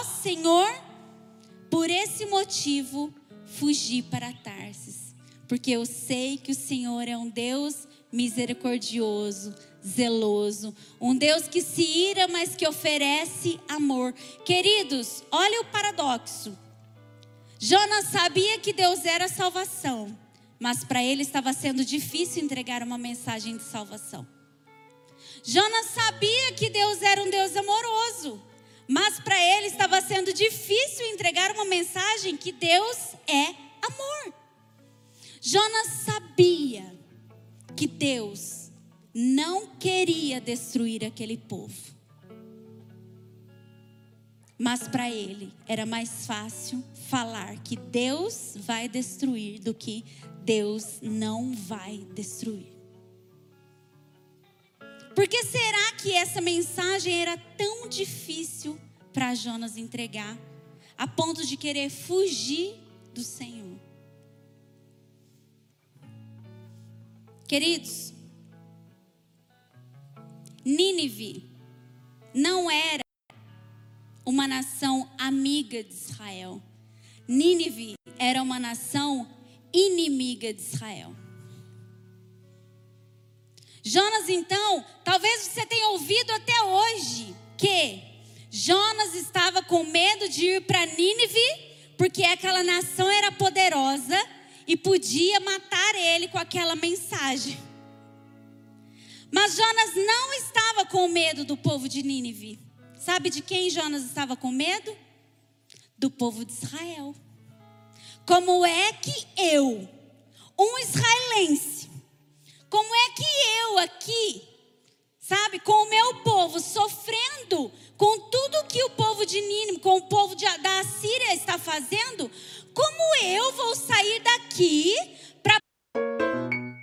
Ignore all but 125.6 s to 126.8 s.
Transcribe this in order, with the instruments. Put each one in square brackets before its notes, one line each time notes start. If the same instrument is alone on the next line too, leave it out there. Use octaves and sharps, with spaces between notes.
[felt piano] A#3 C#5
[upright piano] E4 C5
[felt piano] B2
[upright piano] C#7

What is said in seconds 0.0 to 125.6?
Senhor? Por esse motivo, fugi para Tarsis, porque eu sei que o Senhor é um Deus misericordioso, zeloso, um Deus que se ira, mas que oferece amor. Queridos, olha o paradoxo. Jonas sabia que Deus era salvação, mas para ele estava sendo difícil entregar uma mensagem de salvação. Jonas sabia que Deus era um Deus amoroso, mas para ele estava sendo difícil entregar uma mensagem que Deus é amor. Jonas sabia que Deus não queria destruir aquele povo. Mas para ele era mais fácil falar que Deus vai destruir do que Deus não vai destruir. Por que será que essa mensagem era tão difícil para Jonas entregar, a ponto de querer fugir do Senhor? Queridos, Nínive não era uma nação amiga de Israel. Nínive era uma nação inimiga de Israel. Jonas, então, talvez você tenha ouvido até hoje que Jonas estava com medo de ir para Nínive, porque aquela nação era poderosa e podia matar ele com aquela mensagem. Mas Jonas não estava com medo do povo de Nínive. Sabe de quem Jonas estava com medo? Do povo de Israel. Como é que eu, um israelense, como é que eu aqui, sabe, com o meu povo sofrendo com tudo que o povo de Nínive, com o povo de, da Assíria está fazendo, como eu vou sair daqui para